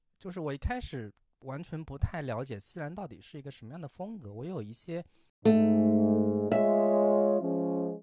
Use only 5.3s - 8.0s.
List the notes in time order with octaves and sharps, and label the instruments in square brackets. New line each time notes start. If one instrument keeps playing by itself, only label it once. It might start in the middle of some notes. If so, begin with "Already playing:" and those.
[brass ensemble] G#2 [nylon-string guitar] A3
[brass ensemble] G#3 F4 C#5 [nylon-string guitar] E5
[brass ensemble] F3 G#3 C#4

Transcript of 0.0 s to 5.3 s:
就是我一开始完全不太了解西兰到底是一个什么样的风格，我有一些